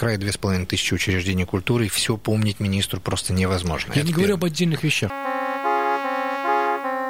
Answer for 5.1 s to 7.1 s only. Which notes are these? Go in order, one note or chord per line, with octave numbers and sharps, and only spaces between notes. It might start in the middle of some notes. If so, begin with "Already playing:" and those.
Already playing: C#4
C4
F4 G#4
C4
F4 G#4
C4